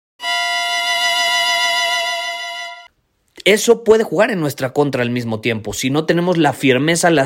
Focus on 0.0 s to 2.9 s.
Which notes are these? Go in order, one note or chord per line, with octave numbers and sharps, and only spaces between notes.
F5 B5